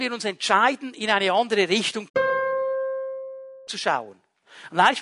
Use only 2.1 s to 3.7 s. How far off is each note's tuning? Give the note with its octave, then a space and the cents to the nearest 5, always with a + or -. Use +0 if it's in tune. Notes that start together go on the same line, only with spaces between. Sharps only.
C5 +25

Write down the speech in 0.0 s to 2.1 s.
wir uns entscheiden, in eine andere Richtung